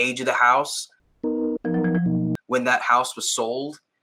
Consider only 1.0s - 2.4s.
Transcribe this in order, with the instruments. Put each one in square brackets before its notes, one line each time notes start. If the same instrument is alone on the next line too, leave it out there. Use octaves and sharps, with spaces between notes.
[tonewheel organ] B3 D#4 A#4
[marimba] F3 [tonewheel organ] B3 D#4 A#4
[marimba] F#3
F3
F3
[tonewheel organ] B2 A#3 D#4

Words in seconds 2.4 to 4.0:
when that house was sold.